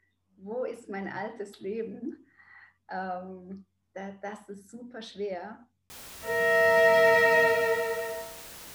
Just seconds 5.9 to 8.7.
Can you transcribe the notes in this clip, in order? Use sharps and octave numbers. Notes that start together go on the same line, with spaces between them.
A#4 E5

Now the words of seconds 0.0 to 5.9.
wo ist mein altes Leben? ähm, da, das ist super schwer,